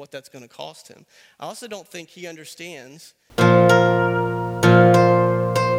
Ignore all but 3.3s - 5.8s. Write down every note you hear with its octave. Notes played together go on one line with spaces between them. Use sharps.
A#2 F3 C5
A#4
A#2 F3
C5
C5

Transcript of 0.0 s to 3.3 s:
what that's going to cost him. I also don't think he understands